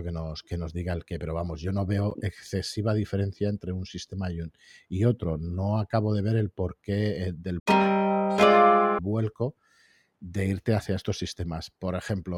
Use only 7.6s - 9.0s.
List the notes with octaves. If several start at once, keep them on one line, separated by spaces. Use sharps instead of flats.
G3 C4 F4 A#4 D#5
G#3 C4 F4 A#4 D5